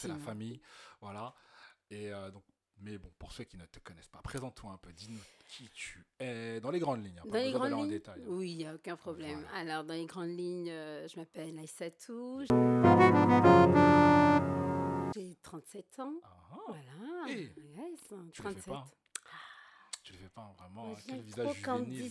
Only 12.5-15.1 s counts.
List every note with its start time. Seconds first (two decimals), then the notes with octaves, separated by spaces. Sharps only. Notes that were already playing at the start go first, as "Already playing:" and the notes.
Already playing: B2 G#3 B3 F#4 A4
12.83 G#2 F3 B3 F4
12.99 F#4
13.13 D4
13.28 B3
13.43 F#2 C#3 F3 F4
13.74 D4